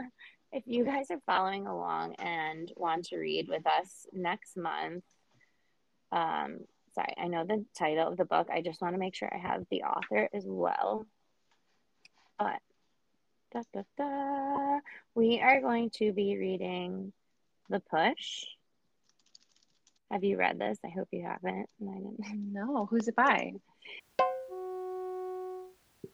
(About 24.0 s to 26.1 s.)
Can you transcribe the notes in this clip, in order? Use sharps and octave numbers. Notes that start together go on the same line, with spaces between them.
C5 F#5
F#4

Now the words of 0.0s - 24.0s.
if you guys are following along and want to read with us next month, um sorry, I know the title of the book. I just want to make sure I have the author as well. But da, da, da, we are going to be reading The Push. Have you read this? I hope you haven't. I didn't. No, who's it by?